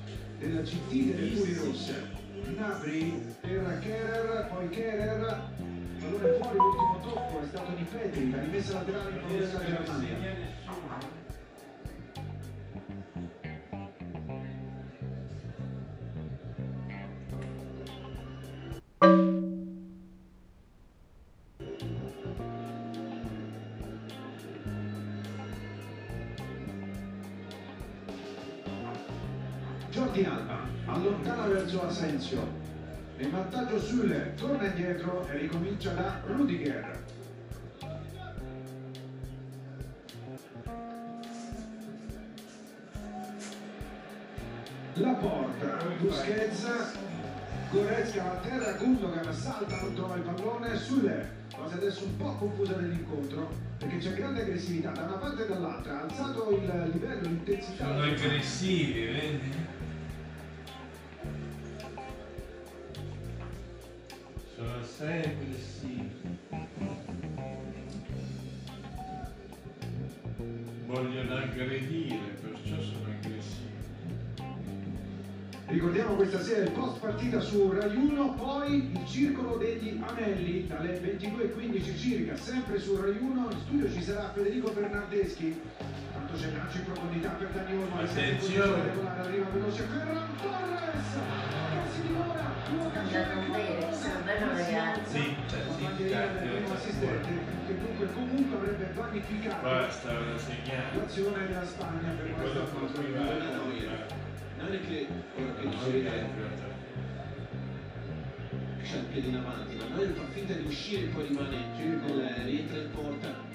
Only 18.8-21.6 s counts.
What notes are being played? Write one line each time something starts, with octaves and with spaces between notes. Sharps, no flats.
F#3 E4 C#5 D5